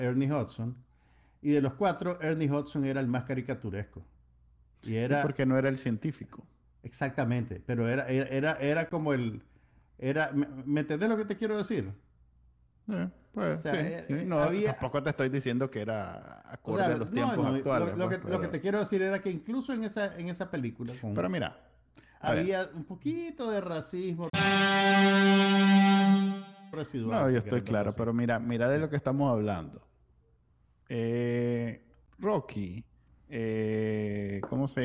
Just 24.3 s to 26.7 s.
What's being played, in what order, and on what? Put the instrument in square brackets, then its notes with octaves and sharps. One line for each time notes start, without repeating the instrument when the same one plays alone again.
[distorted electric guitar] G3 G4